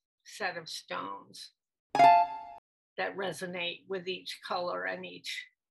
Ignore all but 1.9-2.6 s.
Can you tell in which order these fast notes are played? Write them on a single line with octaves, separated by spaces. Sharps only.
G#5 F5 A5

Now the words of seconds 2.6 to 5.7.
that resonate with each color and each